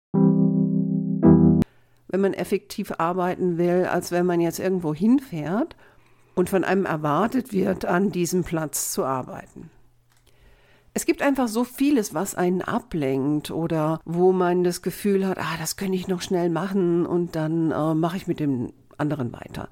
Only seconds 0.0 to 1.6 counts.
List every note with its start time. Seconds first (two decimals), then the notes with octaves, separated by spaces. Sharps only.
0.14 E3 G3 C4
1.23 F2 E3 G3 B3 E4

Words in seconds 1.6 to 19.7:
wenn man effektiv arbeiten will, als wenn man jetzt irgendwo hinfährt und von einem erwartet wird, an diesem Platz zu arbeiten. Es gibt einfach so vieles, was einen ablenkt oder wo man das Gefühl hat, ah, das könnte ich noch schnell machen und dann äh, mache ich mit dem anderen weiter.